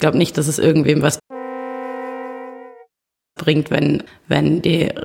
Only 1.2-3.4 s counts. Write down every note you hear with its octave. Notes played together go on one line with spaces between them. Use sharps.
C4 A#4 B4 F#5